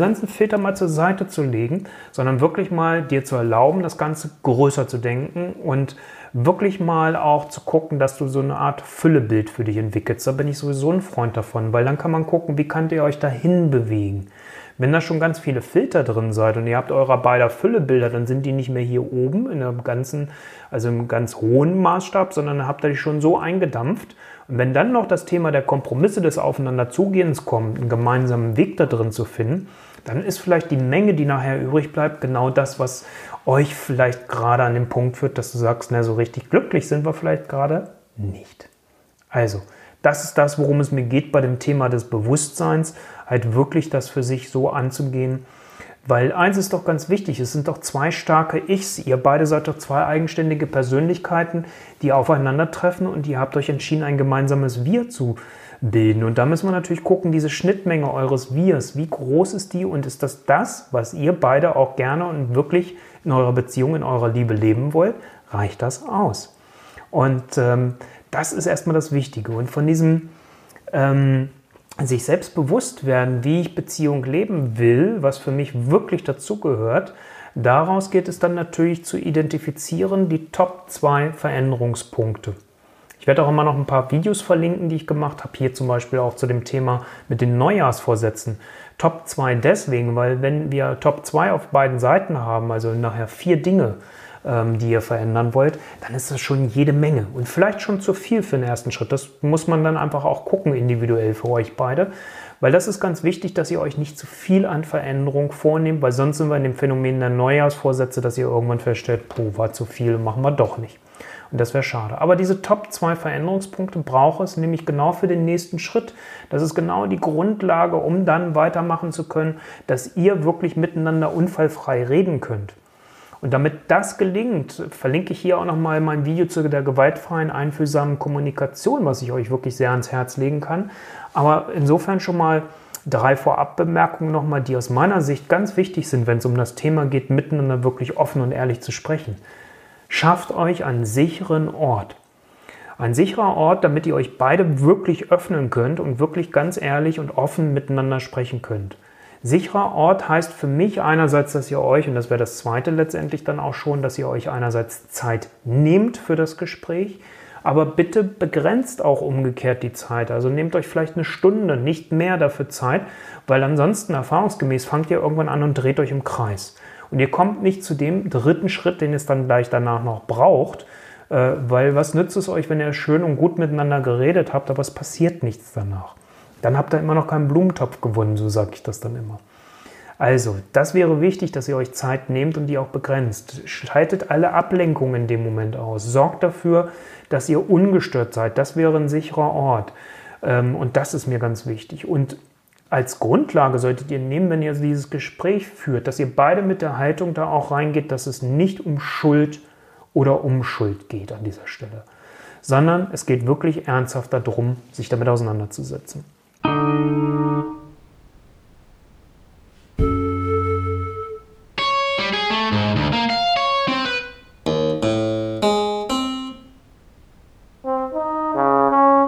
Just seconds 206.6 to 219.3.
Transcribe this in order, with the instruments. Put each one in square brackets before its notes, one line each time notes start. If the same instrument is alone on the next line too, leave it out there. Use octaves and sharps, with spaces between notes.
[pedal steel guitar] D3 D#4
[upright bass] F#2 C#4 [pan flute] A4
[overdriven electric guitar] C#5
G3
G#4
A3
G#2
D2
A#3
F5
C#5
C4
B4
[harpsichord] D#2
A2
G#3
C4
[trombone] C4
D#4
C#3
C#4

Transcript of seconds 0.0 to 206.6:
ganzen Filter mal zur Seite zu legen, sondern wirklich mal dir zu erlauben, das Ganze größer zu denken und wirklich mal auch zu gucken, dass du so eine Art Füllebild für dich entwickelst. Da bin ich sowieso ein Freund davon, weil dann kann man gucken, wie könnt ihr euch dahin bewegen. Wenn da schon ganz viele Filter drin seid und ihr habt eurer beider Füllebilder, dann sind die nicht mehr hier oben in einem ganzen, also im ganz hohen Maßstab, sondern habt ihr die schon so eingedampft. Und wenn dann noch das Thema der Kompromisse des Aufeinanderzugehens kommt, einen gemeinsamen Weg da drin zu finden, dann ist vielleicht die Menge, die nachher übrig bleibt, genau das, was euch vielleicht gerade an dem Punkt führt, dass du sagst, na, so richtig glücklich sind wir vielleicht gerade nicht. Also, das ist das, worum es mir geht bei dem Thema des Bewusstseins, halt wirklich das für sich so anzugehen. Weil eins ist doch ganz wichtig, es sind doch zwei starke Ichs. Ihr beide seid doch zwei eigenständige Persönlichkeiten, die aufeinandertreffen und ihr habt euch entschieden, ein gemeinsames Wir zu bilden. Und da müssen wir natürlich gucken, diese Schnittmenge eures Wirs, wie groß ist die und ist das das, was ihr beide auch gerne und wirklich in eurer Beziehung, in eurer Liebe leben wollt? Reicht das aus? Und ähm, das ist erstmal das Wichtige. Und von diesem ähm, sich selbst bewusst werden, wie ich Beziehung leben will, was für mich wirklich dazugehört, daraus geht es dann natürlich zu identifizieren die Top 2 Veränderungspunkte. Ich werde auch immer noch ein paar Videos verlinken, die ich gemacht habe. Hier zum Beispiel auch zu dem Thema mit den Neujahrsvorsätzen. Top 2 deswegen, weil wenn wir Top 2 auf beiden Seiten haben, also nachher vier Dinge, ähm, die ihr verändern wollt, dann ist das schon jede Menge und vielleicht schon zu viel für den ersten Schritt. Das muss man dann einfach auch gucken, individuell für euch beide. Weil das ist ganz wichtig, dass ihr euch nicht zu viel an Veränderung vornehmt, weil sonst sind wir in dem Phänomen der Neujahrsvorsätze, dass ihr irgendwann feststellt, puh, war zu viel, machen wir doch nicht. Das wäre schade. Aber diese Top 2 Veränderungspunkte braucht es nämlich genau für den nächsten Schritt. Das ist genau die Grundlage, um dann weitermachen zu können, dass ihr wirklich miteinander unfallfrei reden könnt. Und damit das gelingt, verlinke ich hier auch nochmal mein Video zu der gewaltfreien, einfühlsamen Kommunikation, was ich euch wirklich sehr ans Herz legen kann. Aber insofern schon mal drei Vorabbemerkungen nochmal, die aus meiner Sicht ganz wichtig sind, wenn es um das Thema geht, miteinander wirklich offen und ehrlich zu sprechen. Schafft euch einen sicheren Ort. Ein sicherer Ort, damit ihr euch beide wirklich öffnen könnt und wirklich ganz ehrlich und offen miteinander sprechen könnt. Sicherer Ort heißt für mich einerseits, dass ihr euch, und das wäre das zweite letztendlich dann auch schon, dass ihr euch einerseits Zeit nehmt für das Gespräch, aber bitte begrenzt auch umgekehrt die Zeit. Also nehmt euch vielleicht eine Stunde, nicht mehr dafür Zeit, weil ansonsten erfahrungsgemäß fangt ihr irgendwann an und dreht euch im Kreis. Und ihr kommt nicht zu dem dritten Schritt, den es dann gleich danach noch braucht, äh, weil was nützt es euch, wenn ihr schön und gut miteinander geredet habt, aber es passiert nichts danach dann habt ihr immer noch keinen Blumentopf gewonnen, so sage ich das dann immer. Also, das wäre wichtig, dass ihr euch Zeit nehmt und die auch begrenzt. Schaltet alle Ablenkungen in dem Moment aus. Sorgt dafür, dass ihr ungestört seid. Das wäre ein sicherer Ort. Ähm, und das ist mir ganz wichtig. Und als Grundlage solltet ihr nehmen, wenn ihr dieses Gespräch führt, dass ihr beide mit der Haltung da auch reingeht, dass es nicht um Schuld oder um Schuld geht an dieser Stelle, sondern es geht wirklich ernsthaft darum, sich damit auseinanderzusetzen.